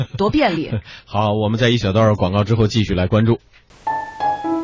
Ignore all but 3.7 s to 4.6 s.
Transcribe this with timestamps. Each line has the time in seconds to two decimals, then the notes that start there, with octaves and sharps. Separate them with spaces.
3.87 A5
4.20 G#5
4.44 E4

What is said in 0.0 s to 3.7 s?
多便利。好，我们在一小段广告之后继续来关注。